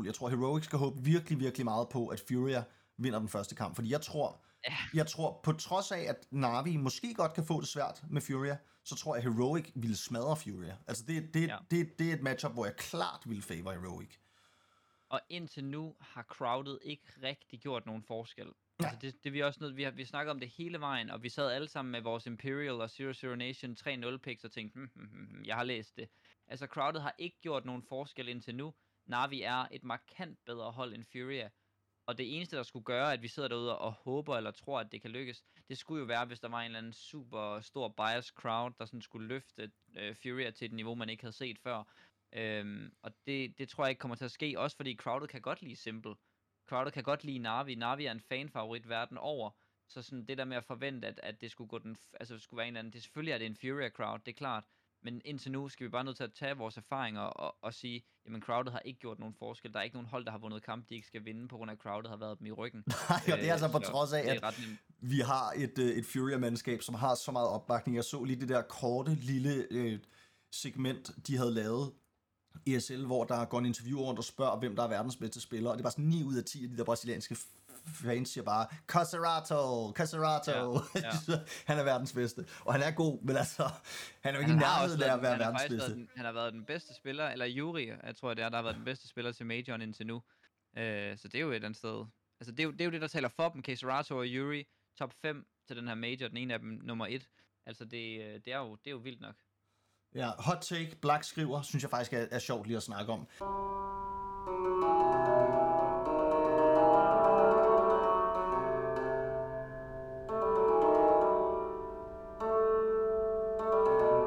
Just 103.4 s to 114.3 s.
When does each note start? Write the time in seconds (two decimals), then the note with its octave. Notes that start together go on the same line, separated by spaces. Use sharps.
103.41 G3
104.46 F#3
104.64 F#3
104.81 E3
105.00 C3
105.12 C3
105.25 B2
105.39 C3
105.53 E3
105.79 F#3
106.05 D#3
106.19 F#3
106.31 D#3
106.45 C3
106.58 D#3
106.75 E3
106.93 G3
107.11 A3
107.24 G3
107.38 F#3
107.51 A3
107.58 G3
107.63 A3
107.78 G3
107.90 F#3
108.03 F#3
108.35 F#3
108.52 C3
108.96 C3
110.29 A3
110.41 G3
110.55 F#3
110.68 E3
110.82 D#3
110.95 E3
111.08 F#3
111.21 G3
112.40 A3
113.59 A3
113.72 G3
113.85 C3
113.99 B2